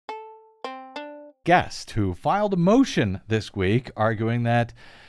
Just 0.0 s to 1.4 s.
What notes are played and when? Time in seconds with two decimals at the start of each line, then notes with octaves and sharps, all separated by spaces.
0.09 A4
0.64 C4
0.96 D4